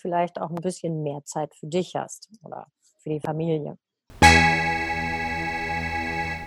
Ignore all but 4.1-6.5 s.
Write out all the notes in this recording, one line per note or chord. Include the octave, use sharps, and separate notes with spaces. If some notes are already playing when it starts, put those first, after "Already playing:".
E2 G#5 B6 C#7 E7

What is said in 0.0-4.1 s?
vielleicht auch ein bisschen mehr Zeit für dich hast oder für die Familie?